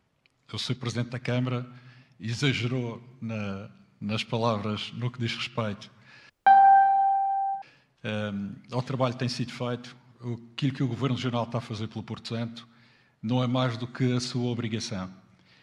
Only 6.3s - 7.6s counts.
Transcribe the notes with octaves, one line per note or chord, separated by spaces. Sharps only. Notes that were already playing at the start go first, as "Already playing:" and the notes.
G5